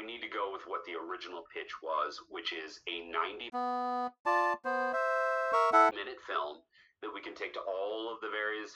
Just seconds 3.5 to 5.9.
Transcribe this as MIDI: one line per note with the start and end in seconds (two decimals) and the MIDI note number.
3.53 4.07 59
4.26 4.53 65
4.26 4.53 74
4.26 4.53 81
4.65 4.92 59
4.65 4.92 72
4.93 5.52 72
4.93 5.52 76
5.53 5.70 70
5.53 5.70 76
5.53 5.70 85
5.73 5.89 64
5.73 5.89 69
5.73 5.89 76
5.73 5.89 78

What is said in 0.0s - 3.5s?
need to go with what the original pitch was, which is a 90